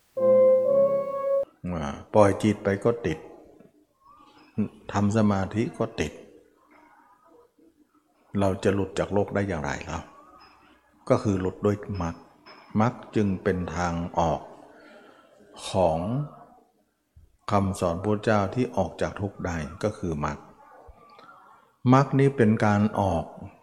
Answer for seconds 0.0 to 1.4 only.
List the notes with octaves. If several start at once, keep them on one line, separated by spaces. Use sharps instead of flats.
A#2 G#3 C5
F2 C#3 G#3 C#5